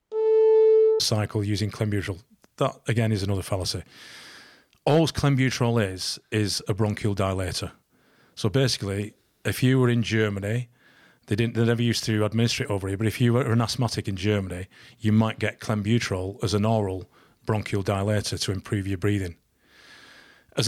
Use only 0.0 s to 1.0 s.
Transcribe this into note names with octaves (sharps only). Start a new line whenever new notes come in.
A4